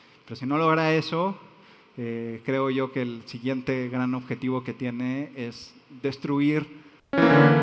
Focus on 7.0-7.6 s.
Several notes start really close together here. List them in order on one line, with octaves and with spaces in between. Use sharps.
C#4 E3 A#3 E4 D3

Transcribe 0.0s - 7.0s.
Pero si no logra eso, eh, creo yo que el siguiente gran objetivo que tiene es destruir